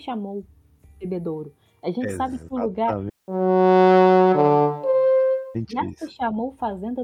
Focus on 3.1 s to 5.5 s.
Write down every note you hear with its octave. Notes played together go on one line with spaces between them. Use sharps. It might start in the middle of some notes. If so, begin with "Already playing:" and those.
F#3
D3
C5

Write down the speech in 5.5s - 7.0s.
já isso. se chamou Fazenda